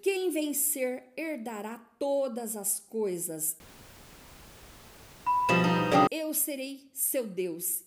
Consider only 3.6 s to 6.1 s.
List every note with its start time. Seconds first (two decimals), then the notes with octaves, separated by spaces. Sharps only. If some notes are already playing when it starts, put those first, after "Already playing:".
5.27 B5
5.49 B2 F3 G3 E7
5.64 D#4
5.92 C#3 F#3 D4 D5 G5 D#6